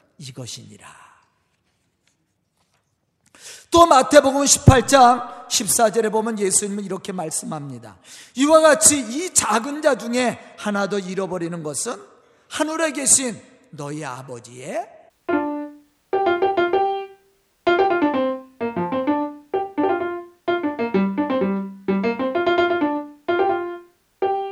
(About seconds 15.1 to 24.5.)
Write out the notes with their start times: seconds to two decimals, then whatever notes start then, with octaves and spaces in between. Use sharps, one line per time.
15.29 F4
15.33 D4
16.13 G4
16.26 F4
16.42 G4
16.57 F4
16.73 G4
17.67 F4
17.79 G4
17.90 F4
18.02 D4
18.14 C4
18.61 A#3
18.76 F3
18.92 C4
19.07 D4
19.54 G4
19.78 D4
19.83 G4
19.89 F4
20.00 F4
20.48 F4
20.63 D4
20.79 A#3
20.94 G3
21.18 D4
21.30 C4
21.41 G3
21.88 G3
22.04 A#3
22.19 C4
22.35 F4
22.46 F4
22.58 F4
22.70 F4
22.81 D4
23.28 F4
23.39 G4
23.49 F4
24.22 G4